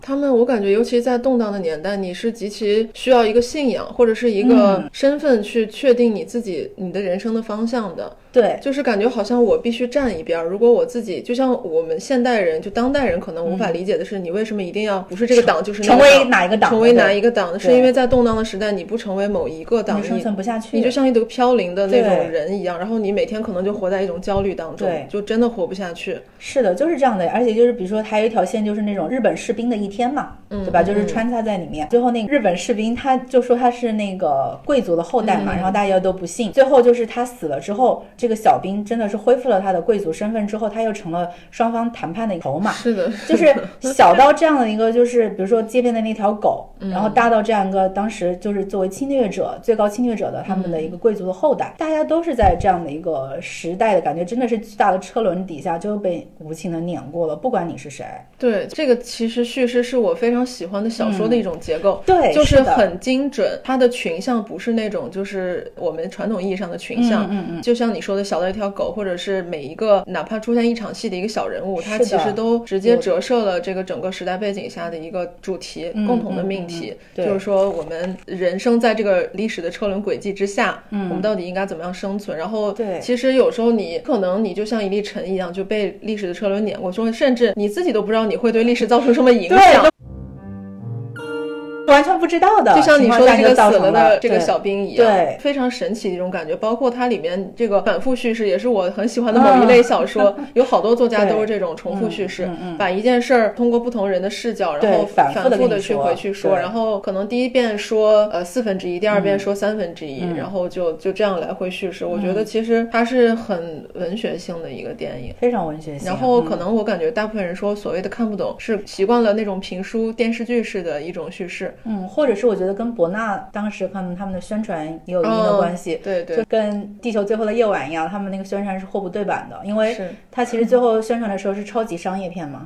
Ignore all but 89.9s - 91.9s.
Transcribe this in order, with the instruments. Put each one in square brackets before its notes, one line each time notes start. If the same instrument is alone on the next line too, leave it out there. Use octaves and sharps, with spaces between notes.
[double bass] F#1 C2
G2 G3
A#2 C#3
[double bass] D#3 D4 [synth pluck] A#4 F6